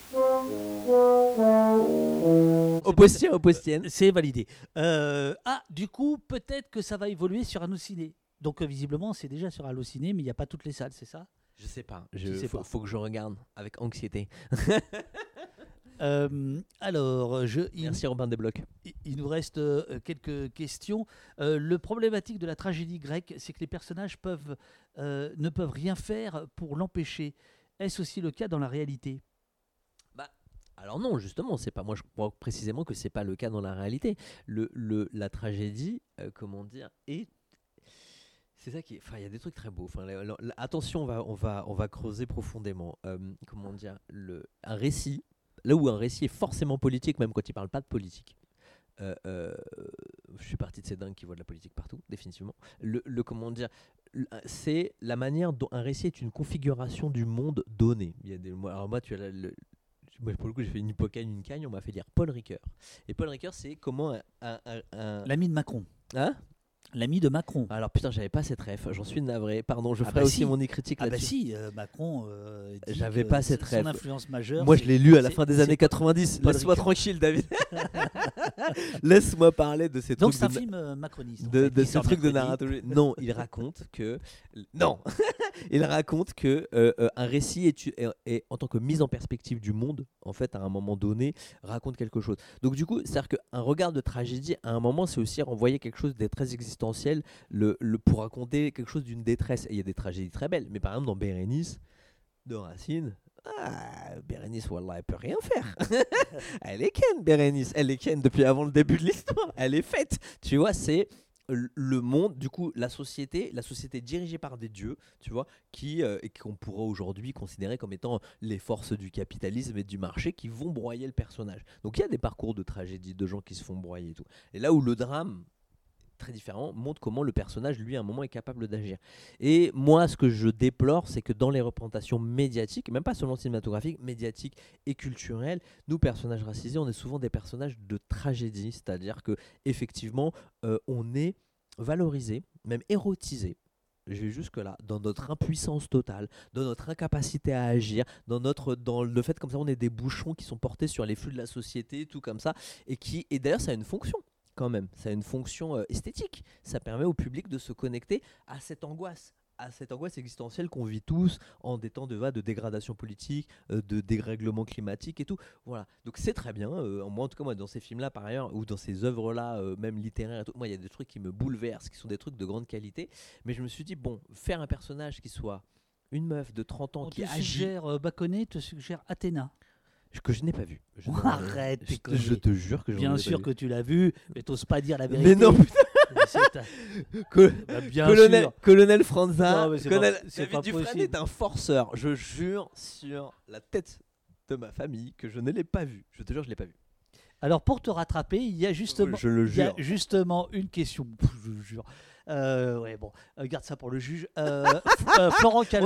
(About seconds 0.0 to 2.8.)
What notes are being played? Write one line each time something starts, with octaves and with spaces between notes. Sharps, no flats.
C4
G#2
B3
A3
D#2
E3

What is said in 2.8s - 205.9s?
Au postien, au postien. C'est validé. Euh, ah, du coup, peut-être que ça va évoluer sur Allociné. Donc, euh, visiblement, c'est déjà sur Allociné, mais il n'y a pas toutes les salles, c'est ça? Je sais pas. Je, sais faut, pas. faut que je regarde avec anxiété. Euh, alors, je, il, Merci Robin Desblocs. il- il nous reste euh, quelques questions. Euh, le problématique de la tragédie grecque, c'est que les personnages peuvent, ne peuvent rien faire pour l'empêcher. Est-ce aussi le cas dans la réalité? Bah, alors non, justement, c'est pas moi. Je crois précisément que c'est pas le cas dans la réalité. Le, le, la tragédie, comment dire, est c'est ça qui est. Enfin, il y a des trucs très beaux. Enfin, la- la- la- attention, on va, on va, on va creuser profondément. Euh, comment dire, le, un récit, là où un récit est forcément politique, même quand il parle pas de politique. euh, euh, je suis parti de ces dingues qui voient de la politique partout, définitivement. Le, le comment dire, c'est la manière dont un récit est une configuration du monde donné. Il y a des, alors moi, tu as le, moi, pour le coup, j'ai fait une hippocane, une cagne, on m'a fait lire Paul Ricoeur. Et Paul Ricoeur, c'est comment un. un- un- un- L'ami de Macron. Hein? L'ami de Macron. Alors putain, j'avais pas cette ref, j'en suis navré. Pardon, je Ah ferai bah aussi si. mon critique Ah bah là-dessus. si, euh, Macron. euh, J'avais pas cette son ref. influence majeure. Moi, je l'ai lu à la fin des années 90. Paul Laisse-moi tranquille, David. Laisse-moi parler de ces Donc trucs c'est un de film euh, macroniste. en de, fait, de ce truc de narratologie. Non, il raconte que non, il raconte que euh, un récit est, est- est, en tant que mise en perspective du monde, en fait, à un moment donné, raconte quelque chose. Donc du coup, c'est-à-dire qu'un regard de tragédie, à un moment, c'est aussi renvoyer quelque chose de très le, pour raconter quelque chose d'une détresse. Et il y a des tragédies très belles, mais par exemple dans Bérénice de Racine. Ah, Bérénice, Wallah, elle peut rien faire. elle est ken, Bérénice. Elle est ken depuis avant le début de l'histoire. Elle est faite. Tu vois, c'est le monde, du coup, la société, la société dirigée par des dieux, tu vois, qui euh, qu'on pourrait aujourd'hui considérer comme étant les forces du capitalisme et du marché qui vont broyer le personnage. Donc il y a des parcours de tragédie, de gens qui se font broyer et tout. Et là où le drame très différent montre comment le personnage lui à un moment est capable d'agir. Et moi ce que je déplore c'est que dans les représentations médiatiques, même pas seulement cinématographiques, médiatiques et culturelles, nous personnages racisés, on est souvent des personnages de tragédie, c'est-à-dire que effectivement euh, on est valorisé, même érotisé. Je vais jusque là, dans notre impuissance totale, dans notre incapacité à agir, dans notre, dans le fait comme ça, on est des bouchons qui sont portés sur les flux de la société, tout comme ça, et qui, et d'ailleurs, ça a une fonction quand même, ça a une fonction euh, esthétique. Ça permet au public de se connecter à cette angoisse, à cette angoisse existentielle qu'on vit tous en des temps de, va, de dégradation politique, euh, de dérèglement climatique et tout. Voilà. Donc c'est très bien. euh, moi, en tout cas, moi, dans ces films-là, par ailleurs, ou dans ces œuvres-là, euh, même littéraires et tout, moi, il y a des trucs qui me bouleversent, qui sont des trucs de grande qualité. Mais je me suis dit, bon, faire un personnage qui soit une meuf de 30 ans On qui te agit. suggère, Baconnet te suggère Athéna. Que je n'ai pas vu. Je Arrête, je te, je te jure que je Bien pas sûr vu. que tu l'as vu, mais t'oses pas dire la vérité. Mais non, putain Bah, bien colonel, sûr. colonel Franza, Non, colonel pas- David Dufresne est un forceur. Je jure sur la tête de ma famille que je ne l'ai pas vu. Je te jure, je l'ai pas vu. Alors pour te rattraper, il y a justement, Je le il y a jure. justement une question. Je le jure. Euh, ouais bon, euh, garde ça pour le juge. Euh, euh, Florent Calvez.